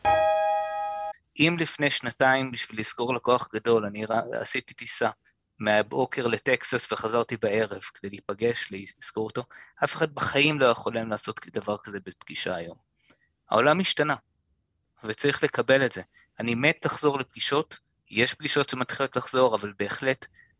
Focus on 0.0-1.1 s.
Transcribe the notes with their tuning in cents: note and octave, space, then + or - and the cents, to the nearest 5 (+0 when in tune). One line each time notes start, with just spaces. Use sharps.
D#5 +25 G#5 -25